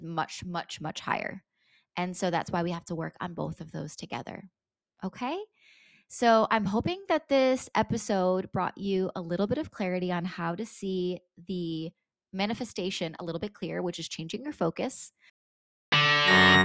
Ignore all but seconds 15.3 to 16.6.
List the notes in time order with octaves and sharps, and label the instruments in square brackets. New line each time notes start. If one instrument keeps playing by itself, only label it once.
[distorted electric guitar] D3
[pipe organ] F#2 A#6